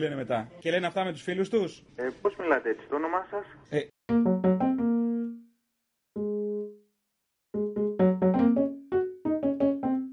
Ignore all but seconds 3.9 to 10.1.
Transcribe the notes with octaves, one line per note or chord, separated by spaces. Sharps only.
A#3
F#3
F#3
C4
A#3
G#3
G#3
G#3
F#3
F#3
C4
A#3
C#4
F#4
D#4
C#4
C#4
C4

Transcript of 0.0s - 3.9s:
λένε μετά. Και λένε αυτά με τους φίλους τους. Ε, Πώς μιλάτε έτσι, το όνομά σας; Ε,